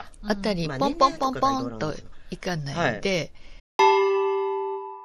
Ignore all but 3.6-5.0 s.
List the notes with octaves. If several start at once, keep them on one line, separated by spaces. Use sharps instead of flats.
G4 A5 B5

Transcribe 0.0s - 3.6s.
あたり、まあポンポンポンポンといかないで、